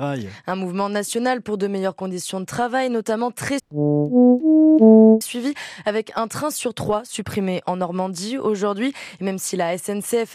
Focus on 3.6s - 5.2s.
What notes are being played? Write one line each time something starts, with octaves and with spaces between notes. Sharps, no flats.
D3
B3
D#4
A3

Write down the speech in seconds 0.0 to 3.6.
rails. Un mouvement national pour de meilleures conditions de travail, notamment très